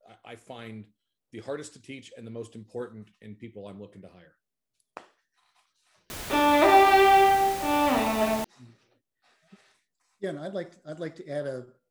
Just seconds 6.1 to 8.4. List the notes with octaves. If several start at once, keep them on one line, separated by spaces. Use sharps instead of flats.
D4
G4
D4
A3